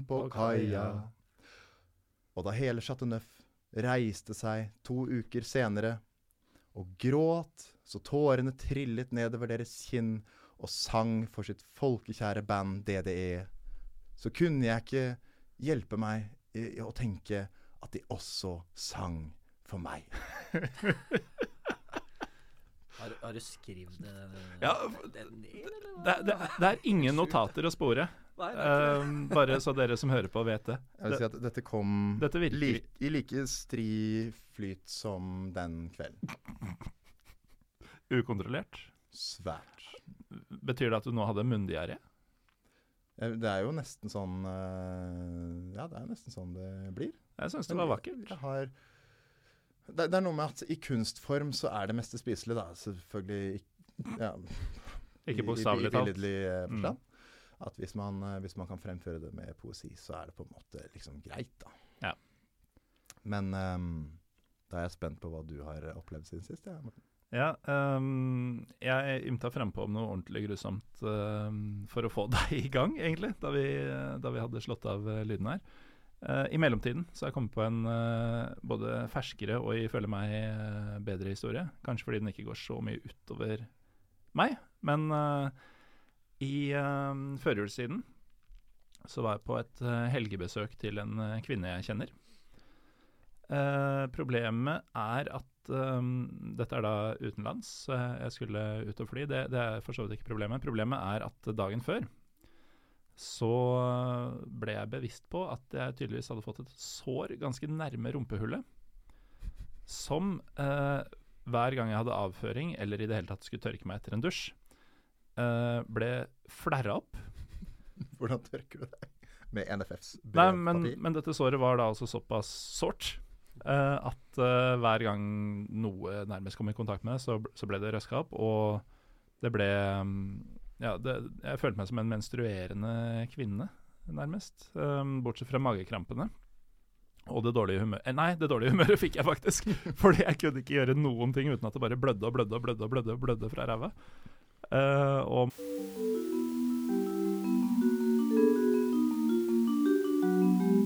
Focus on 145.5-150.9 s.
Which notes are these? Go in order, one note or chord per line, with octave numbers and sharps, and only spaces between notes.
D4 B4
G3 A#4
B3 A4
E4 F#4
B3
B3
E4
G3 G4
E4
G3
B3
A#3
F#4
A#3
D4
A4
B3 G#4
F#4
B3
D#4
A#3
F4
A#3
D4
F#4 G4
D4
F#3 F#4
B3
G#3 G4